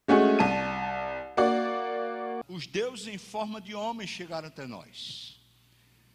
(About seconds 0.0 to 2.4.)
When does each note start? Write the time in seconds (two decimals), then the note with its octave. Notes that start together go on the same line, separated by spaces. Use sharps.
0.08 G#3 A3 C#4 F#4 G#4
0.39 C2 A5 D#7
1.37 A#3 F#4 D5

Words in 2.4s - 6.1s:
Os deuses em forma de homens chegaram até nós.